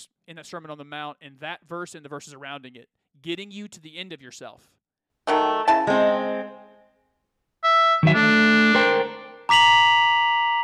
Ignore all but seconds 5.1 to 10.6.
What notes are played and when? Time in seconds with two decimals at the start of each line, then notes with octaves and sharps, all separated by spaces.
5.27 D#3 F#3 A3
5.68 C#3 E4 A5
5.87 G#3 C4
7.64 E5
8.03 D#3 F#3 E5
8.15 A3 D4
8.75 A#4 C5 G5
9.49 A#5 D6 B6 F7 F#7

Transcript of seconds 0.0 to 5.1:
in that Sermon on the Mount and that verse and the verses surrounding it, getting you to the end of yourself,